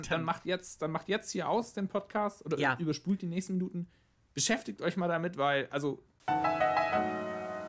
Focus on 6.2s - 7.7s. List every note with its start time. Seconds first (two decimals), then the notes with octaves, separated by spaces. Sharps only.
6.28 F#1 E2 D#3 F#5 A5
6.44 E5 G#5
6.60 D#5 F#5
6.77 E5 G#5
6.92 G#2 F#3 A3 D#5 F#5